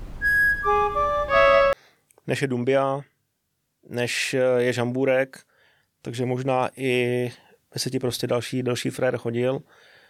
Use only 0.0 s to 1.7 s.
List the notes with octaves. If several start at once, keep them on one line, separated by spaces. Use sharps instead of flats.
G#6
G#4 D6
D5 D6
C#5 E5 D#6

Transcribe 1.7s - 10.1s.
než je Dumbia, než je Žambůrek, takže možná i by se ti prostě další, další frér chodil,